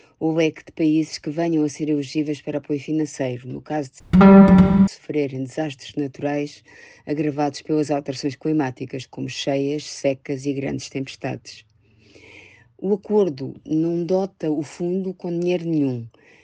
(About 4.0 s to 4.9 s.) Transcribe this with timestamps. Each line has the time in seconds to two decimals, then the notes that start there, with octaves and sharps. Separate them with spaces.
4.13 F#3
4.21 G3
4.48 F#3
4.58 G3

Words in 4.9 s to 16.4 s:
sofrerem desastres naturais agravados pelas alterações climáticas, como cheias, secas e grandes tempestades. O acordo não dota o fundo com dinheiro nenhum.